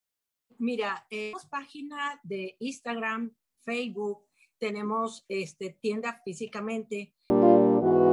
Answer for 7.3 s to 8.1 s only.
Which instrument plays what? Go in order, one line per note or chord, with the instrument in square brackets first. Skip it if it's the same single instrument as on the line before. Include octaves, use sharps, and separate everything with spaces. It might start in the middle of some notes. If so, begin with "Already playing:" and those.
Already playing: [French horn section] A#2 G3 A#3 D4
F4
G#2 E3 B3 F#4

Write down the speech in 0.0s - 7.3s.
mira, tenemos página de Instagram, Facebook, tenemos este, tienda físicamente.